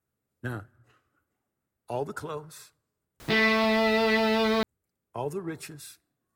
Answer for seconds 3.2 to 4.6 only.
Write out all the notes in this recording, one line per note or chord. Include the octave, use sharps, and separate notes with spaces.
A3